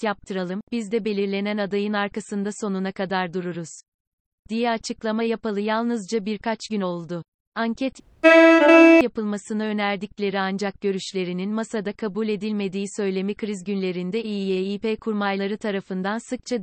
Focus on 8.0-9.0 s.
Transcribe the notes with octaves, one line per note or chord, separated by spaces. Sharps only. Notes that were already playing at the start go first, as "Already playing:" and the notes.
E4
D4
E4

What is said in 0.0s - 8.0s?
yaptıralım, biz de belirlenen adayın arkasında sonuna kadar dururuz. Diye açıklama yapalı yalnızca birkaç gün oldu. Anket